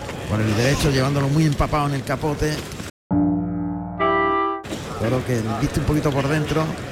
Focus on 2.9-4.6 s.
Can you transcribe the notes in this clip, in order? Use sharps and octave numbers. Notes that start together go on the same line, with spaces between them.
A#1 G2
E4 G4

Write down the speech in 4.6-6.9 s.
toro que viste un poquito por dentro,